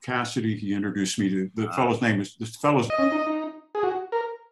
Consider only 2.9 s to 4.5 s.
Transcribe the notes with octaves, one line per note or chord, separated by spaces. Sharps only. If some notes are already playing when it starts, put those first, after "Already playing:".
Already playing: D#5
C#4
D#4
D#4
G#4
F#4
A#4